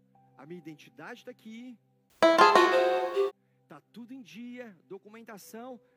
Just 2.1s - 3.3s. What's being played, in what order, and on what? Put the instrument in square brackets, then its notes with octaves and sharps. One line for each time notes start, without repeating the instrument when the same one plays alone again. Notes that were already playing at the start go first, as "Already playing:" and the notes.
[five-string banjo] E4
[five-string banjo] F4 G#4 [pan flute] A5
[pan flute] F4 [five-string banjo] F#4
[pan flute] C5
G4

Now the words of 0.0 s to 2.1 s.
a minha identidade está aqui,